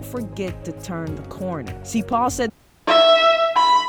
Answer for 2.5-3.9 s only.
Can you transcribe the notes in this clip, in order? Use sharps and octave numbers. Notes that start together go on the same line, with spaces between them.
E5
B5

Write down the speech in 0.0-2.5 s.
forget to turn the corner. See, Paul said